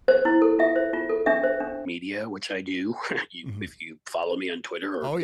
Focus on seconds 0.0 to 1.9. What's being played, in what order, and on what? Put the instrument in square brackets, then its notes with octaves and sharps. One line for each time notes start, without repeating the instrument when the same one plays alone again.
[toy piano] C5
E4
A4
F4 E5
C5
F4
A4
D4 E5
C5
D4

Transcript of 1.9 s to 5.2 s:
media, which I do. you, Mhm. If you follow me on Twitter or Oh, yeah.